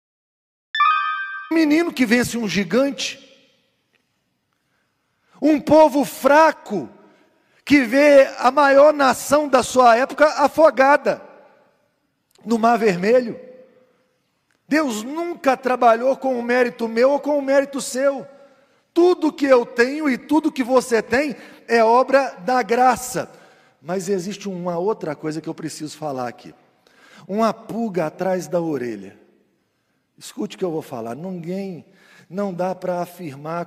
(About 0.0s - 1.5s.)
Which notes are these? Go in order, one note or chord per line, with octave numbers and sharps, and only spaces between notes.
A6
D6
D#6
G6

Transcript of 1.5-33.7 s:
menino que vence um gigante. Um povo fraco que vê a maior nação da sua época afogada no Mar Vermelho. Deus nunca trabalhou com o mérito meu ou com o mérito seu. Tudo que eu tenho e tudo que você tem é obra da graça. Mas existe uma outra coisa que eu preciso falar aqui. Uma pulga atrás da orelha. Escute o que eu vou falar. Ninguém, não dá para afirmar